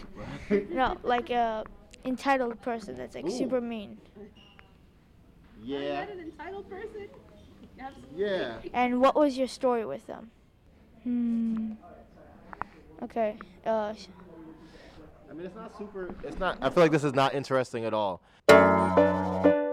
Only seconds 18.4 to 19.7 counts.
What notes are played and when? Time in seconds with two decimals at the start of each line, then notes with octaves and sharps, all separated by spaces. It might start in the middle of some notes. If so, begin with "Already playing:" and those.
18.48 F#2 E3 A3 F#4 A4 D5
18.97 D4 B4 D5
19.44 D4 B4 D5